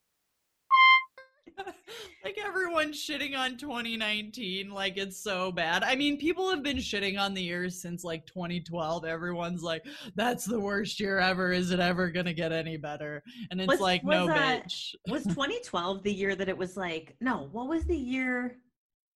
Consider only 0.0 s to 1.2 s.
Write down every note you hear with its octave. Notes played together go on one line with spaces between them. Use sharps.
C6